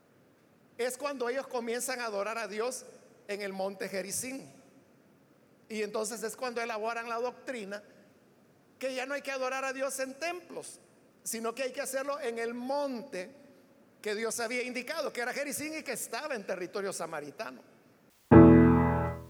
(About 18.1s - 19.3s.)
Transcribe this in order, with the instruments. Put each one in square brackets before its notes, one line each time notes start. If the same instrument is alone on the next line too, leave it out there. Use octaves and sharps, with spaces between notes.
[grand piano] E2 B2 A3 E4